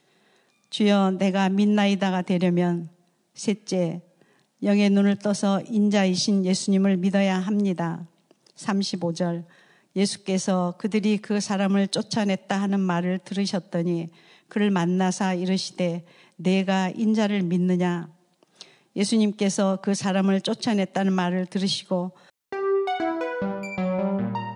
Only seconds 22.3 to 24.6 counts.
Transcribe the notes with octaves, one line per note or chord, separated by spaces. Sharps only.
G4
F#5
E4
B4
G3
D7
F#3
G3
A#2
A#5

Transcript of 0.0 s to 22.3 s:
주여 내가 mid나이다가 되려면 셋째 영의 눈을 떠서 인자이신 예수님을 믿어야 합니다. 35절 예수께서 그들이 그 사람을 쫓아냈다 하는 말을 들으셨더니 그를 만나사 이르시되 내가 인자를 믿느냐 예수님께서 그 사람을 쫓아냈다는 말을 들으시고